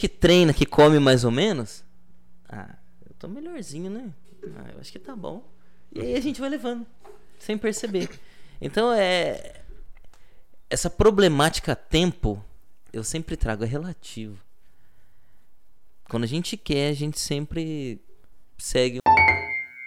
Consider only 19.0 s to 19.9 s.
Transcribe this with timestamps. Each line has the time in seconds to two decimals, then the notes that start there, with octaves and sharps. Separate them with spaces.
19.06 A5
19.17 C#7
19.28 C7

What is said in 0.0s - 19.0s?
que treina, que come mais ou menos, ah, eu tô melhorzinho, né? Ah, eu acho que tá bom. E aí a gente vai levando, sem perceber. Então é. Essa problemática tempo, eu sempre trago, é relativo. Quando a gente quer, a gente sempre segue